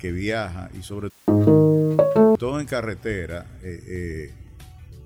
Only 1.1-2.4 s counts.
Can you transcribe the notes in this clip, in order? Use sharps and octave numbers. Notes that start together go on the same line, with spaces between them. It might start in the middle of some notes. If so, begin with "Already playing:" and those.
G#2
D#3
C#5
A3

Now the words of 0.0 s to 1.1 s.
que viaja y sobre